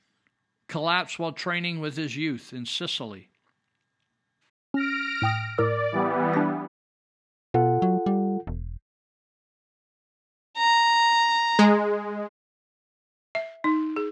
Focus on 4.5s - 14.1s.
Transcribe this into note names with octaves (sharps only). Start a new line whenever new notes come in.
C#4 F6 A#6 D7
A2 G5 D#6
A2 A#4 D5 E6
E3 G3 B3
D4 A#6
B2 F4 A4 F#5
F#3
G3
E1
A#5
G#3
E5
D#4
G#4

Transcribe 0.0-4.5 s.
collapsed while training with his youth in Sicily.